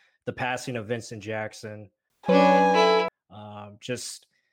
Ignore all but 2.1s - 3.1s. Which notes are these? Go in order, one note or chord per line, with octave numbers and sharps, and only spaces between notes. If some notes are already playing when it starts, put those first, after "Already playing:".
F#3 C#4 D4 B4 C#5 G#5
E4 A4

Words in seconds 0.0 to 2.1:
the passing of Vincent Jackson.